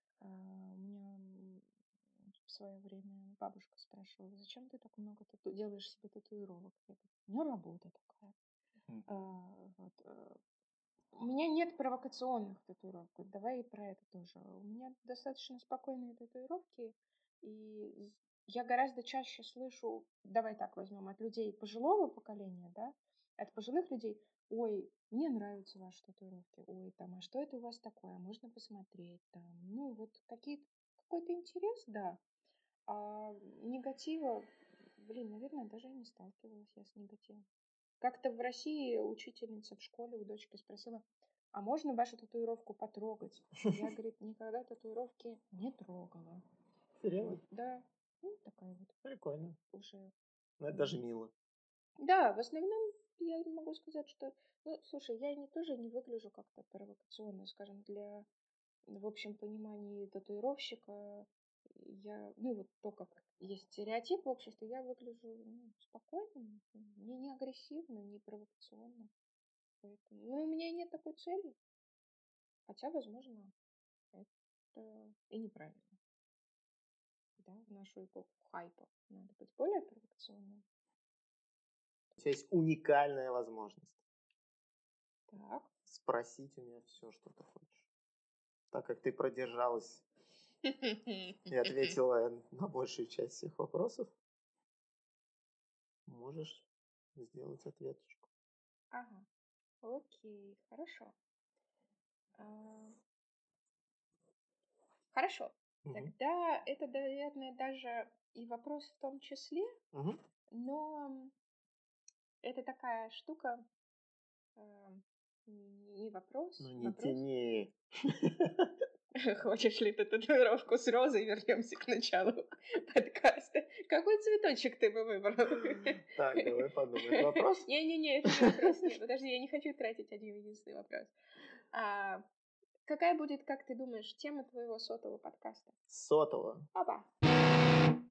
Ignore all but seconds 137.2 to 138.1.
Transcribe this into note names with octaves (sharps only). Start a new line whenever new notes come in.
D#3 B3